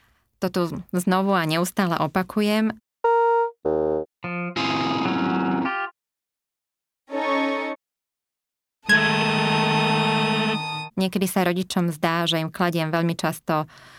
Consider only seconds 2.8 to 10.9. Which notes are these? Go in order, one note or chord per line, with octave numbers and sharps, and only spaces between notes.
A#4
D#2
F3
C4 E4 F4 G#4
F#3 C#4
F4 G4
C#4 D#4 A4 D#5 C#6
D#3 G#3 A3 A5 D#6 G#6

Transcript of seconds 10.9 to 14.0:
Niekedy sa rodičom zdá, že im kladiem veľmi často